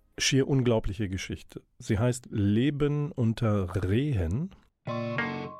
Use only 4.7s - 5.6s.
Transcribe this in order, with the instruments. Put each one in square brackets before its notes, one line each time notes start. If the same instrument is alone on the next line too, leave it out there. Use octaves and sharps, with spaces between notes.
[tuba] A#2 [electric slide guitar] C#3 D5 [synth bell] D#5 C6 C#6
[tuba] F#1 [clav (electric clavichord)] A#3 [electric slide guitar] A4 F#5 A5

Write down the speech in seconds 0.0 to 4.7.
schier unglaubliche Geschichte. Sie heißt Leben unter Rehen.